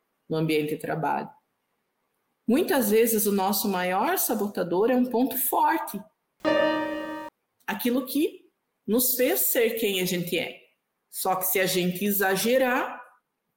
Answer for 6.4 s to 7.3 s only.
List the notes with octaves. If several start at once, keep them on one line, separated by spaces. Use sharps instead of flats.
D#4 D5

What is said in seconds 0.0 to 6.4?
no ambiente de trabalho. Muitas vezes o nosso maior sabotador é um ponto forte,